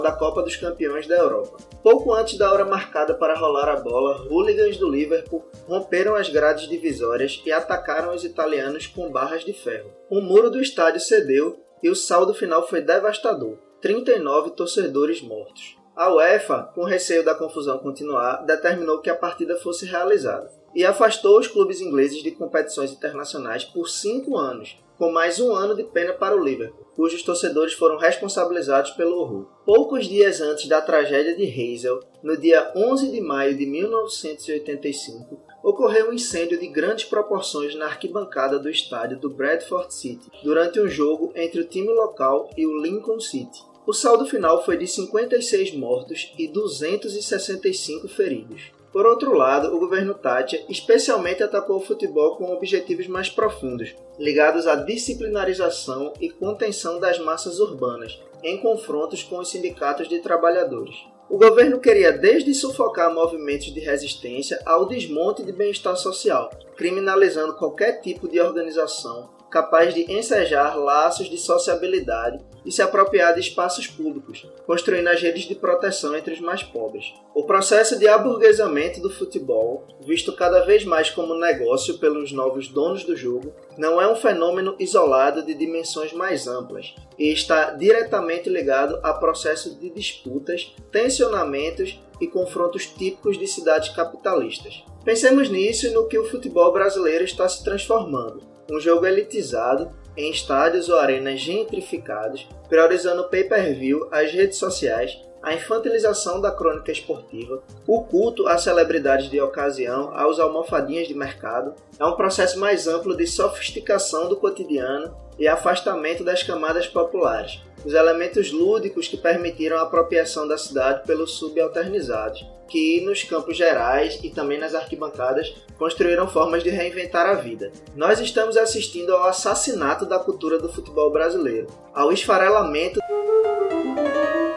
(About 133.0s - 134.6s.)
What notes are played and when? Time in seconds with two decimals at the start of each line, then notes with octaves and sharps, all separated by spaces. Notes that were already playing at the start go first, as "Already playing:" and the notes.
Already playing: F5
133.09 G#4
133.27 A4
133.44 G#4 F5
133.57 G4
133.70 E4 E5
133.83 C4
133.97 D4 D5
134.05 C#5
134.14 D#4 D5
134.23 D#5
134.32 E4